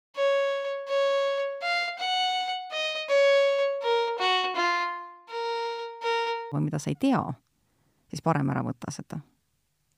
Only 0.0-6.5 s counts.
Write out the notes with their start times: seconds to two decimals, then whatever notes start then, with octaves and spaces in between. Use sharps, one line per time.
0.16 C#5
0.88 C#5
1.63 F5
1.99 F#5
2.72 D#5
3.09 C#5
3.82 A#4
4.19 F#4
4.56 F4
5.29 A#4
6.03 A#4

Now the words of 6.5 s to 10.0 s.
või mida sa ei tea, siis parem ära võta seda.